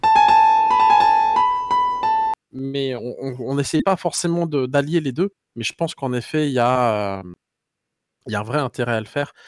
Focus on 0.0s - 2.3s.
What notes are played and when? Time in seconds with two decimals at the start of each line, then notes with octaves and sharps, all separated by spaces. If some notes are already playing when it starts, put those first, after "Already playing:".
0.04 A5
0.16 G#5
0.28 A5
0.71 B5
0.80 A5
0.90 G#5
1.00 A5
1.36 B5
1.71 B5
2.03 A5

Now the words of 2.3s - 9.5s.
mais on n'essaye pas forcément de- d'allier les deux. Mais je pense qu'en effet, il y a. il y a un vrai intérêt à le faire,